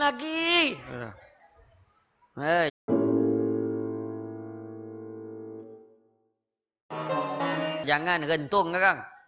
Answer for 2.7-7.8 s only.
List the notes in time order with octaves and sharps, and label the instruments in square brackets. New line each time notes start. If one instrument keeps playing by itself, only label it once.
[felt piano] A2 A#3 C#4 F4 G4 C#5
[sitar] D#2 B2 A3
F#2 D3 C5
E3 A#3 C#4
E3 D#4